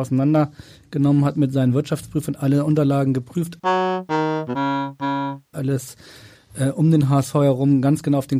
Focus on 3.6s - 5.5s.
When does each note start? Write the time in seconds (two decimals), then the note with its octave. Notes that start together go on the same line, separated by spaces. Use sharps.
3.65 F#3
4.09 D#3
4.48 B2
4.55 C#3
5.01 C#3